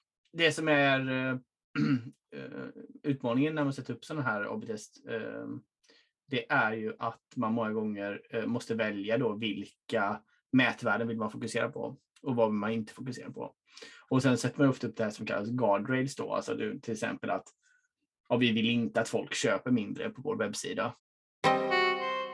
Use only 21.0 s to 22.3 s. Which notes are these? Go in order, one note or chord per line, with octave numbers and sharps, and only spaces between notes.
G3 C4 D#5
F#4
C5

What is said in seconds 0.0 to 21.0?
Det som är uh, utmaningen när man sätter upp sådana här AB-test, uh, det är ju att man många gånger uh, måste välja då vilka mätvärden vill man fokusera på och vad vill man inte fokusera på. Och sen sätter man ofta upp det här som kallas guardrails då, alltså du, till exempel att ja, vi vill inte att folk köper mindre på vår webbsida.